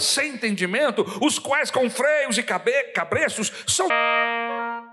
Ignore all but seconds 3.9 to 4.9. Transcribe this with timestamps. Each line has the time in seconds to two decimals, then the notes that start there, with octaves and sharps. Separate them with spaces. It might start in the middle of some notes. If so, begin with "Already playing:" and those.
Already playing: A#3 D#5
4.49 C#5
4.58 A#4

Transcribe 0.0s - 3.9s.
sem entendimento, os quais com freios e cabreços são